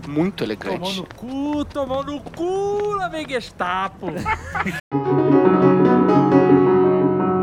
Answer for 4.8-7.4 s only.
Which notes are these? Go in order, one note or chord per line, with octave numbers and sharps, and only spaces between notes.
C#3 G#4
C#3 F#4
D#4
C#3 C#4 F#4
F#3
D#4
C#3 C#4 F#4
C#3
B3 D#4
C#3
D#4 G#4
C#3
C#3 C#4 F#4
C#3
F#3
D#4
C#3
F#3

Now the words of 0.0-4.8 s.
muito Tomou elegante. no cu, tomou no cu, lá vem Gestapo.